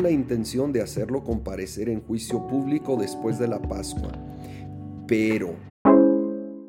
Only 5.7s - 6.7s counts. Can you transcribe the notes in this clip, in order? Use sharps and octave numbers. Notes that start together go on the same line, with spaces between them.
G#3 C#4 E4 G#4 C5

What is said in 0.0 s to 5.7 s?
la intención de hacerlo comparecer en juicio público después de la Pascua. Pero